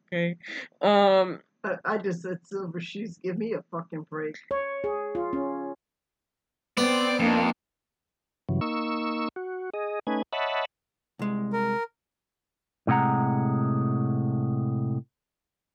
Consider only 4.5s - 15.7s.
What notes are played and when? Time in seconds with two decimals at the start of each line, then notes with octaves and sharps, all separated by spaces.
4.51 C#5
4.84 G#4
5.15 F4
5.33 C#4
6.77 B3 C4 D5
7.20 F2 A#3 D4 D#4
8.49 G2 C#3 E3 F#3
8.61 A#3 D#4 C#6 E6
9.36 F#4
9.74 G#4 D#5
10.07 A3 C#4 D#4 B4 G#5
10.33 C#5 D#5 E5 F#5 A5 B5
11.19 C2 G#3
11.53 A#4
12.87 A2 C3 G#3 F#5 A#5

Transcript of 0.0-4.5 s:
Okay. Um, I- I just said silver shoes. Give me a fucking break.